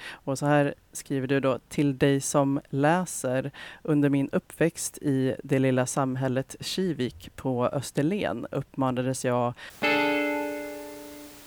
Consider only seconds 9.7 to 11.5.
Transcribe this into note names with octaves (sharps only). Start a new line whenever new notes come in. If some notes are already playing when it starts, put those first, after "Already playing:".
D4 G#4 A4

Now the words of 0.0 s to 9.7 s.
Och så här skriver du då, till dig som läser. Under min uppväxt i det lilla samhället Kivik på Österlen uppmanades jag